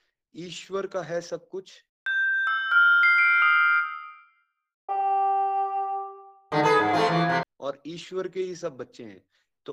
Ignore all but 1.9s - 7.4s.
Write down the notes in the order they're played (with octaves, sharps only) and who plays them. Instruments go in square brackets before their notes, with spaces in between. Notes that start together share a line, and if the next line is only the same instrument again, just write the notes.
[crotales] G6
E6
F6
C7
D7
D#6
[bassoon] G4
[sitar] D3 D#3 G#3
G#4 A4 B4
G#2
A3 C4 F4
E3 F3
C3 C4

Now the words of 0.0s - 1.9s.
ईश्वर का है सब कुछ